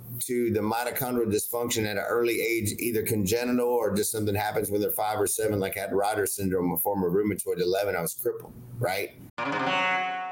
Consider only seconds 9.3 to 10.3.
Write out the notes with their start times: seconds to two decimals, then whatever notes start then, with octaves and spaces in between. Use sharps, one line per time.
9.38 A#2
9.45 C#3
9.52 G#2
9.59 C3
9.66 F#3